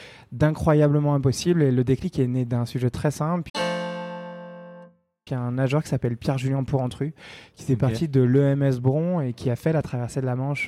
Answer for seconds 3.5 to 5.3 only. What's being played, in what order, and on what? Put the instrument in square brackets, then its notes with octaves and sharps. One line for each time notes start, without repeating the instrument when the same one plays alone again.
[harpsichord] F3 A3 D4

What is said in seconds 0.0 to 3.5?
d'incroyablement impossible. Et le déclic est né d'un sujet très simple.